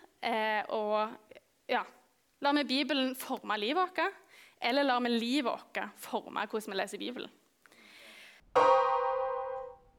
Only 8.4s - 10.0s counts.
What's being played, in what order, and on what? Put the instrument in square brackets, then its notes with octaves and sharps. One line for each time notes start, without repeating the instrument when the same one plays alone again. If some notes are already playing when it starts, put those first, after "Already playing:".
[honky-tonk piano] B4 C5 G5 A#5 C#6 D#6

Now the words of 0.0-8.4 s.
eh, og ja, lar vi Bibelen forme livet vårt? Eller lar vi livet vårt forme hvordan vi leser Bibelen?